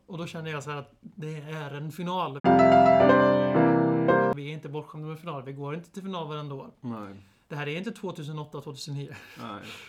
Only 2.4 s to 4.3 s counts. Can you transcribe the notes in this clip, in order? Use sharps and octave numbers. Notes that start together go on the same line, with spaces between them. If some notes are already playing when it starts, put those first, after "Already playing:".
F2 C3 G3 F5
E5
F5
E5
C3 G3 D4 D5
C5
D5
C3 E3 A#3 E4
C3 G3 A#3 C5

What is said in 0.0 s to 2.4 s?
Och då känner jag så här att det är en final.